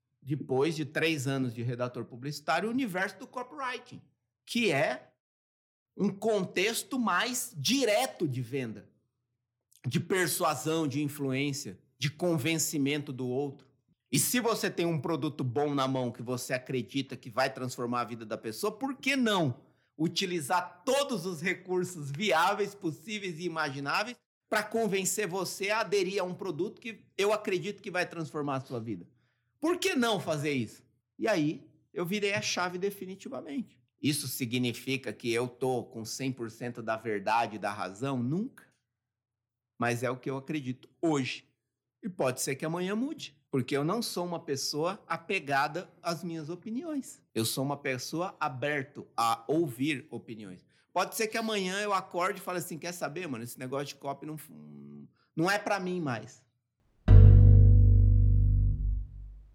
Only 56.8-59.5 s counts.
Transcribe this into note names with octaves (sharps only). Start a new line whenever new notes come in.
G1 D2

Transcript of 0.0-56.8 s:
depois de três anos de redator publicitário, o universo do copywriting, que é um contexto mais direto de venda, de persuasão, de influência, de convencimento do outro. E se você tem um produto bom na mão que você acredita que vai transformar a vida da pessoa, por que não utilizar todos os recursos viáveis, possíveis e imagináveis para convencer você a aderir a um produto que eu acredito que vai transformar a sua vida? Por que não fazer isso? E aí eu virei a chave definitivamente. Isso significa que eu tô com 100% da verdade e da razão? Nunca. Mas é o que eu acredito hoje. E pode ser que amanhã mude, porque eu não sou uma pessoa apegada às minhas opiniões. Eu sou uma pessoa aberto a ouvir opiniões. Pode ser que amanhã eu acorde e fale assim: quer saber, mano? Esse negócio de copy não, não é para mim mais.